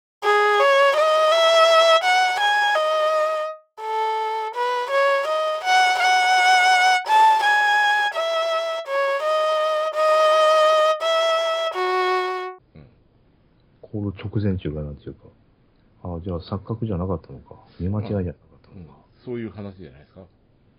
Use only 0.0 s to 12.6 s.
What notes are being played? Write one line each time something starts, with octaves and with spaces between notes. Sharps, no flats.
G#4
C#5
D#5
E5
F#5
G#5
D#5
A4
B4
C#5
D#5
F#5
F#5
A5
G#5
E5
C#5
D#5
D#5
E5
F#4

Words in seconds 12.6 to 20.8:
うん。凍る直前中がなんていうか。ああ、じゃあ錯覚じゃなかったのか。見間違いじゃなかったうんのか。そういう話じゃないですか。